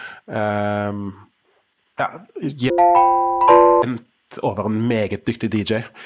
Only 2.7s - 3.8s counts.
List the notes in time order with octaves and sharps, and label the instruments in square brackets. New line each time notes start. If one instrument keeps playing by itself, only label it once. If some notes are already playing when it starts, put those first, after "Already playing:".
Already playing: [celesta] F4 C5
F5 A5
G5 B5
B5
F4 B4 D5 A5 C6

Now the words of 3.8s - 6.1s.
over en meget dyktig DJ.